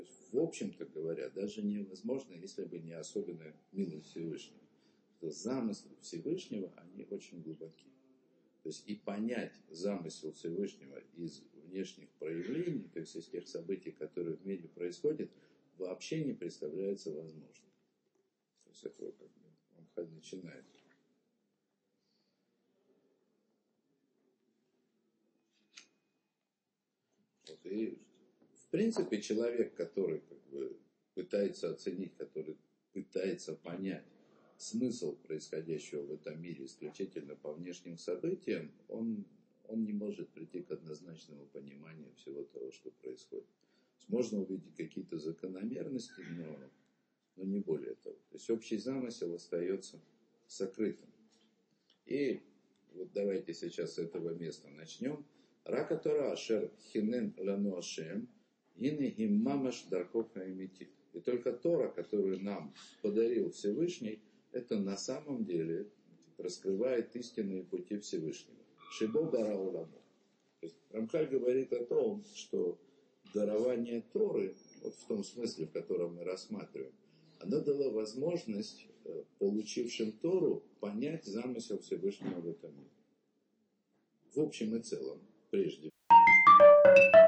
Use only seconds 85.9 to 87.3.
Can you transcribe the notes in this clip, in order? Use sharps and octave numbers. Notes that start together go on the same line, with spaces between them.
A#5
C7
D6
D5
C#5
E7
E5